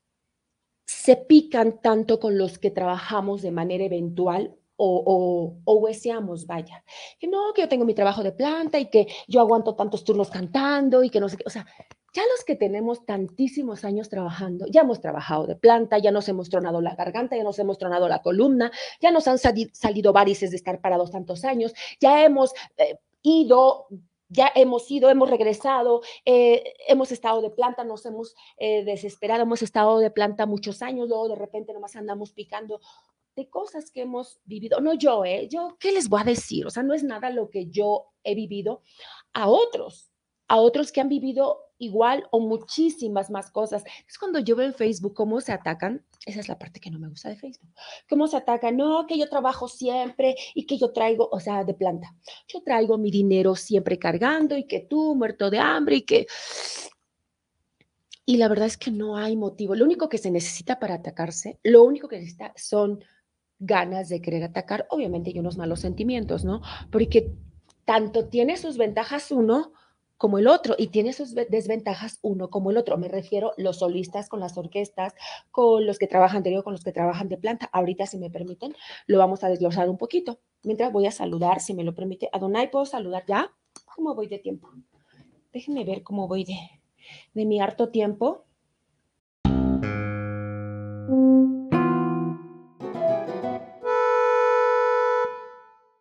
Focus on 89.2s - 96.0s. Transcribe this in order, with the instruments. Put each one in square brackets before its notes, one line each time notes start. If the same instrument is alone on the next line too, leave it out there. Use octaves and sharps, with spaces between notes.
[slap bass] C2
G#2
[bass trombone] C4
[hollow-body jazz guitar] E3 B3 F4
[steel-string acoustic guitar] G#3 C4 F#4 A4
E3 E4 F4 G#4 D5 E5
G3 E4 G4 G#4 G5
F#3 G3 F4 G4 B4 D#5
F2 A2 B3 F#4 E5
[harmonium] A4 B4